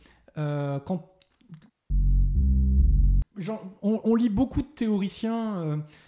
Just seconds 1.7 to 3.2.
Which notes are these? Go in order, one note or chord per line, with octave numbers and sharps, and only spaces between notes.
F#1
C2
F#1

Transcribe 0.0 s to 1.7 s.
quand